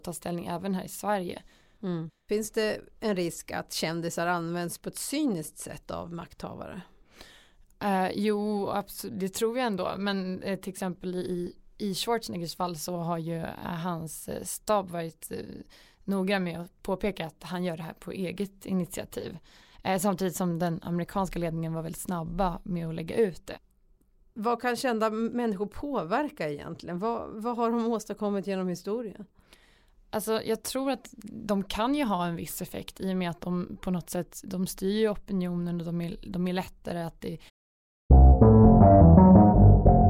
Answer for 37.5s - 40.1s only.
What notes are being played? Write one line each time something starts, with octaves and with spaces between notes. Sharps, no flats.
C2
A2
F1
G2
E2
F#3
G#2
G1
F1